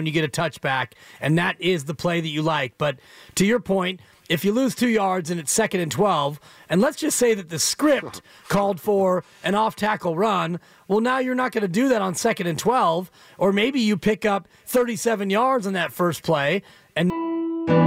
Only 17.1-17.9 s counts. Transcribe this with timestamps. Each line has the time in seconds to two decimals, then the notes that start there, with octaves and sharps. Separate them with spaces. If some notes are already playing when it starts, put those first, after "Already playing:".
Already playing: E4
17.67 E3 B3 D4